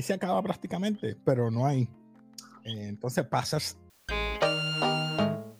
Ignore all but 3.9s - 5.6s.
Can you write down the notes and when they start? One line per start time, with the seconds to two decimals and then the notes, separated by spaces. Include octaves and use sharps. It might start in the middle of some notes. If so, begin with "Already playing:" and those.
4.09 A1 G#3 G6
4.42 D#3 A#4 D5 D#5 G5 F6
4.82 B3 D#4 G4
5.18 A2 G#3 A3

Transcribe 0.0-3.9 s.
se acaba prácticamente, pero no hay. Eh, entonces pasas